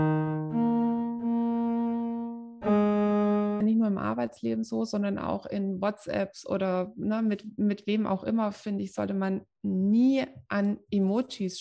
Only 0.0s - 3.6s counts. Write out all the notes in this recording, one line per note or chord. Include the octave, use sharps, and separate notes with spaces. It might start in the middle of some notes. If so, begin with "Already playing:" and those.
Already playing: D#3
A#3
A#3
G#3